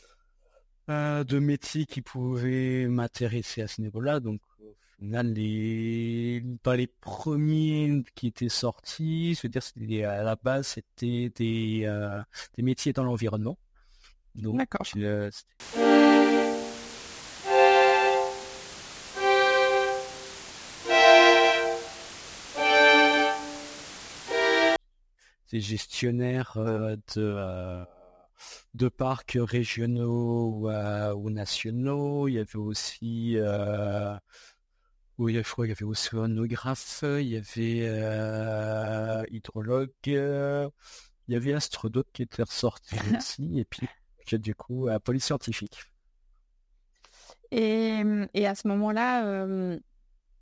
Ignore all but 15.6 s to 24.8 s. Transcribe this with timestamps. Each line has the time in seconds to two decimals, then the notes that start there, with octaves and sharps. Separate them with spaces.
15.77 A#3 D4 G4
17.47 G4 C5 F5 A5
19.18 G4 C5 G5
20.88 F4 A#4 E5 G5
22.58 D4 A4 D5 G5
24.29 E4 G4 A#4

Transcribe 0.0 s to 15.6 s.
de métiers qui pouvaient m'intéresser à ce niveau-là. Donc final, les pas les premiers qui étaient sortis, je veux dire, à la base, c'était des des métiers dans l'environnement. Donc, D'accord